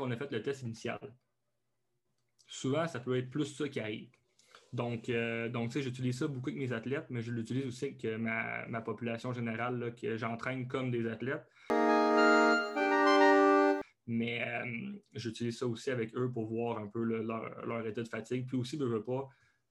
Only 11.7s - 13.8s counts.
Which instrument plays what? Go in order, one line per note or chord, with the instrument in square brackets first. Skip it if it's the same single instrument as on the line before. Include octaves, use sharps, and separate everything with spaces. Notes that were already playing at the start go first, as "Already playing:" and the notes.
Already playing: [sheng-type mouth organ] A#3 D#4 G#4
G#5
F6
D4 G4 G5
A#5
C6
A#5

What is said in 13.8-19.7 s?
Mais euh, j'utilise ça aussi avec eux pour voir un peu leur, état de fatigue. Puis aussi, je veux pas,